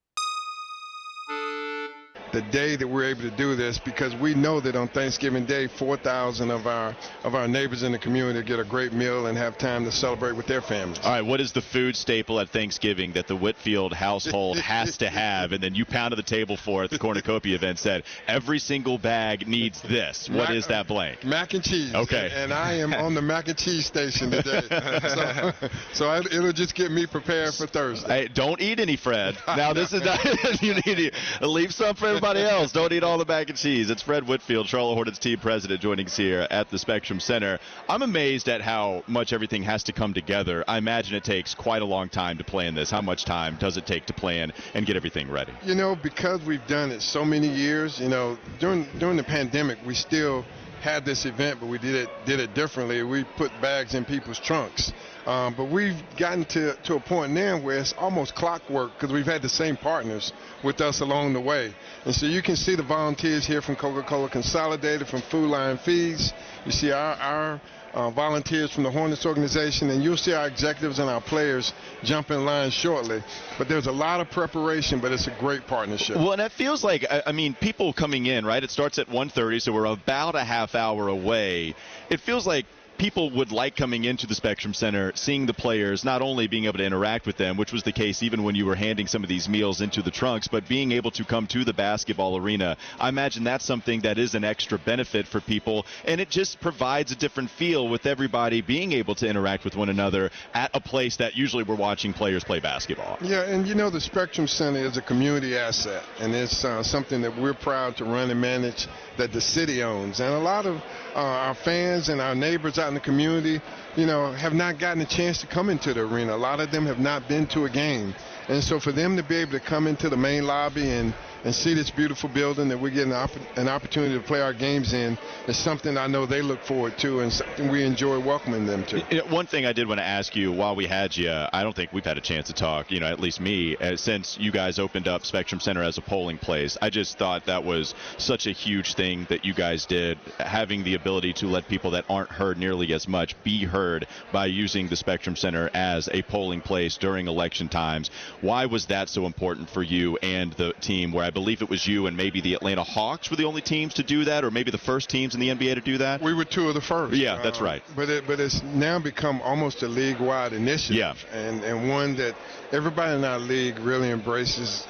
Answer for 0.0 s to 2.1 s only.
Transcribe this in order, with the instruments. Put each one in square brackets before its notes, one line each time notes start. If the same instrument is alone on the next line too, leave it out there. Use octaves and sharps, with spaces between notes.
[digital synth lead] D#6
[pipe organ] D4 A4